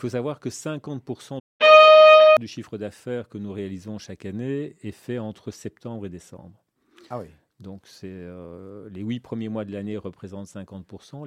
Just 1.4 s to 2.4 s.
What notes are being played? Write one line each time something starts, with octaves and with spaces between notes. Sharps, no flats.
D#5